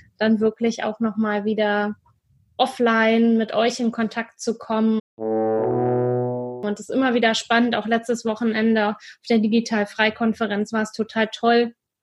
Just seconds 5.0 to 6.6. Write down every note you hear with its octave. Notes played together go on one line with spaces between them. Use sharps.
A2
B2